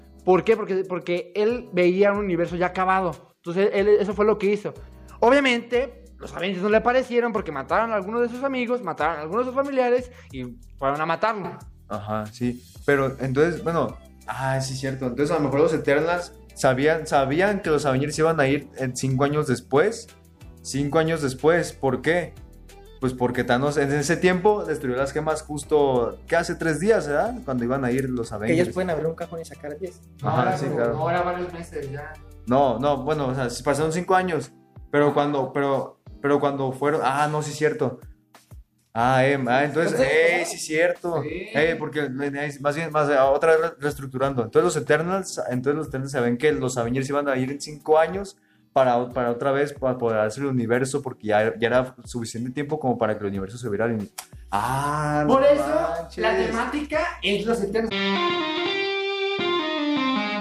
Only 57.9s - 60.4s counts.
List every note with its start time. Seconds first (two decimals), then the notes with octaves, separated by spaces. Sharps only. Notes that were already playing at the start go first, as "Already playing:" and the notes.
57.91 G3
58.16 F4
58.30 F4
58.40 D#4
58.57 F4
58.66 G4
59.40 F4
59.59 D#4
59.78 D4
59.97 C4
60.16 G#3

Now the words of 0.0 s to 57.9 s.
¿Por qué? Porque, porque él veía un universo ya acabado. Entonces, él, eso fue lo que hizo. Obviamente, los Avengers no le aparecieron porque mataron a algunos de sus amigos, mataron a algunos de sus familiares y fueron a matarlo. Ajá, sí. Pero entonces, bueno, ah, sí, cierto. Entonces, a lo mejor los Eternals sabían, sabían que los Avengers iban a ir en cinco años después. Cinco años después, ¿por qué? Pues porque Thanos en ese tiempo destruyó las gemas justo, ¿qué hace tres días, verdad? Cuando iban a ir los Que Avengers. ellos pueden abrir un cajón y sacar 10. Ajá, sí, claro. Ahora varios meses ya. No, no, bueno, o sea, pasaron cinco años. Pero cuando, pero, pero cuando fueron, ah, no, sí es cierto. Ah, eh, ah, entonces, eh, sí es cierto. Sí. Eh, porque más bien, más eh, otra vez re- reestructurando. Entonces los Eternals, entonces los Eternals saben que los Avengers iban a ir en cinco años para, para otra vez para poder hacer el universo, porque ya, ya era suficiente tiempo como para que el universo se viera. Ah, no Por eso, manches. la temática es los eternos.